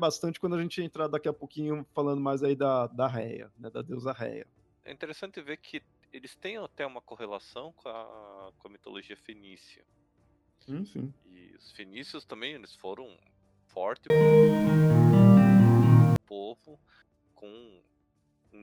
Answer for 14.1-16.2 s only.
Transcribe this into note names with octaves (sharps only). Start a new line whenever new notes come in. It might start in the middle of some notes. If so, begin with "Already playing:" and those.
Already playing: D#3 A#4
G#3
D#4
D#3
A#2
G3
C4
A#2
D#3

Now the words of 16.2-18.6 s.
povo com um